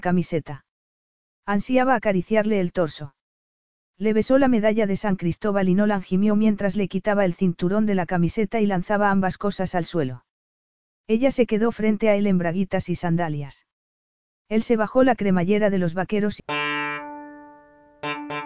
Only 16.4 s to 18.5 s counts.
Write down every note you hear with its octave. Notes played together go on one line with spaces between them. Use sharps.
D3
D3
D3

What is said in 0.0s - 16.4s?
camiseta. Ansiaba acariciarle el torso. Le besó la medalla de San Cristóbal y Nolan gimió mientras le quitaba el cinturón de la camiseta y lanzaba ambas cosas al suelo. Ella se quedó frente a él en braguitas y sandalias. Él se bajó la cremallera de los vaqueros